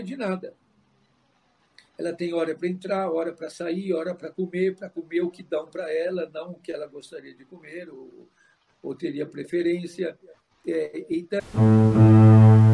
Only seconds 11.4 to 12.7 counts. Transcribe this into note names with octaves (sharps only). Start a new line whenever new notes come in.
A2
A2